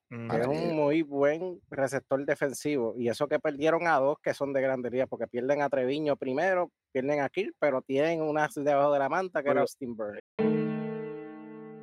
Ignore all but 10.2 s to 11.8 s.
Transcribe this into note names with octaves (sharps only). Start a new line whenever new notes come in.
D#3 A3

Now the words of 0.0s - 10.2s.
Mm, Es un muy buen receptor defensivo. Y eso que perdieron a dos que son de grandería, porque pierden a Treviño primero, pierden a Kill, pero tienen una debajo de la manta que era Austin Burns.